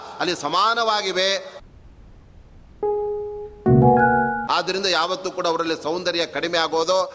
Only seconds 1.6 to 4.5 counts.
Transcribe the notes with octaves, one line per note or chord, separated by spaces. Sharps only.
G#4
C#2 B2 A#3 F#4
B4 F#5 G#5
G#5 F6 F#6